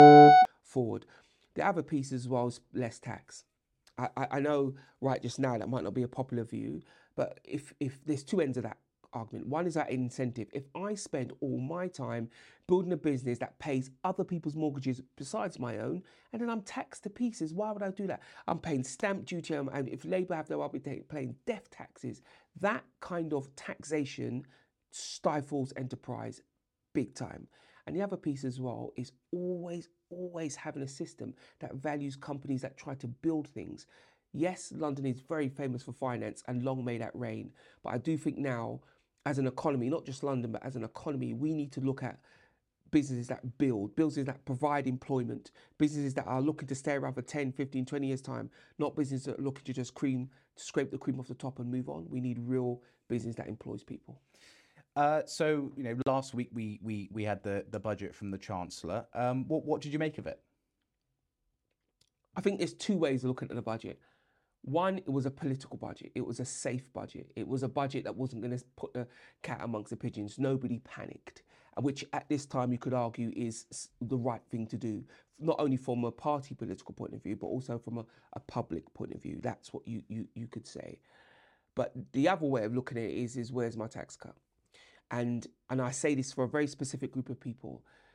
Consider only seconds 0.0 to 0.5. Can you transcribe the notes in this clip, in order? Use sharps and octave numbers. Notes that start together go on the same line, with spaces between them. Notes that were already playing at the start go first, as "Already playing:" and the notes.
Already playing: D3 F#5